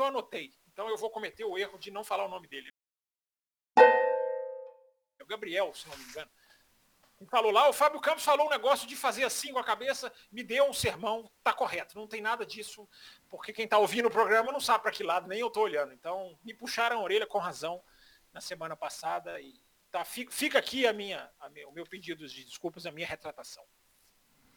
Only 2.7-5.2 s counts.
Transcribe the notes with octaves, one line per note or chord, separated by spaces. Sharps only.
B4 C5 D#5 A5